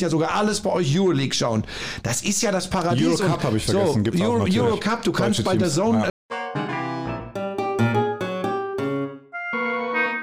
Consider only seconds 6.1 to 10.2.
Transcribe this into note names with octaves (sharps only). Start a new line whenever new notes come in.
A#3 C5 C#5 F#5
D3 D#3 G3 G#3 E4 F#5
C3 E3 F4 G4
A#1 A#2 E5
G3
G4
A#2
G#4
F#3
G4
C#3
F5
A#3 B4 C#6
D#4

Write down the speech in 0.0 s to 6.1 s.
ja sogar alles bei euch Euroleague schauen. Das ist ja das Paradies. Eurocup Und- habe ich vergessen, gibt's auch Euro. Eurocup, du kannst bei der Teams, Zone ja.